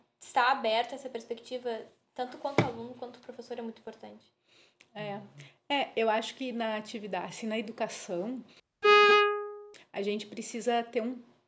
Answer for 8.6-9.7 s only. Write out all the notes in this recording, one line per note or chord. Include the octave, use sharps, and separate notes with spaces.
G#4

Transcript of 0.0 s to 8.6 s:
estar aberta essa perspectiva tanto quanto aluno quanto professor é muito importante. É, é eu acho que na atividade, assim, na educação,